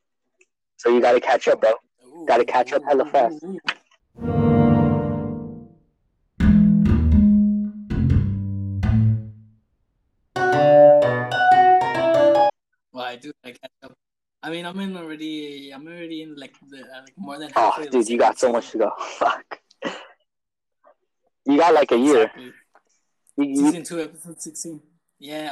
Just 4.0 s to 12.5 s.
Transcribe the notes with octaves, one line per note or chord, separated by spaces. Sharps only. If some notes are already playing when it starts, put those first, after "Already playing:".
G#1 E2 G2 D3 A#3
E3 G#3
E1 D#2
G#3
F1 C#3
G2
A2
F#4
D3
B2
F#5
F#4
A#4
E4
D4
G#5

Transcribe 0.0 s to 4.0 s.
so you got to catch up, bro. Ooh, gotta catch up hella fast. ooh, ooh.